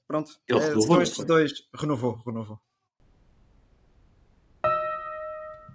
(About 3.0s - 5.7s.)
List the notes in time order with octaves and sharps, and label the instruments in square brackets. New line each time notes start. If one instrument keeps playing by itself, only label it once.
[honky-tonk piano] D#5 [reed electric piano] E6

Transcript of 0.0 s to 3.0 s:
Pronto, Ele É, renovou, estes dois, renovou, renovou.